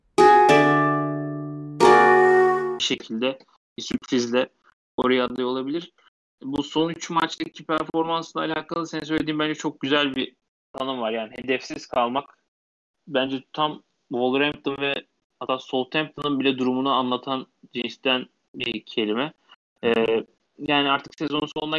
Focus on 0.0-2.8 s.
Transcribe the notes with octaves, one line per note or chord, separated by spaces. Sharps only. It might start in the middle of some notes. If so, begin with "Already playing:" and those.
F#4 G#4
D3 D5 E5
A#3 F#4 G#4 D5